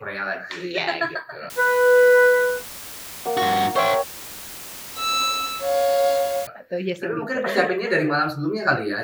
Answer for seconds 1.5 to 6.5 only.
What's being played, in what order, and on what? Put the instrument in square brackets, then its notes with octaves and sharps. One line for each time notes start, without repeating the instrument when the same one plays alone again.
[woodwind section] B4
[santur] A#3 F#5
[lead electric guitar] G2 F#4
[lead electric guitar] A#4 C5 [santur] C#5 E5 G5
[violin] E6
C#5 F5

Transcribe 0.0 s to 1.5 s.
Korea lagi. Iya, gitu.